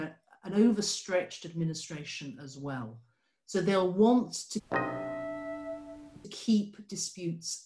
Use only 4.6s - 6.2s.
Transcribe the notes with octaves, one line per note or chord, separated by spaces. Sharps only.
B1 C3 D4 D#5 E5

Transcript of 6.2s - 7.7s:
keep disputes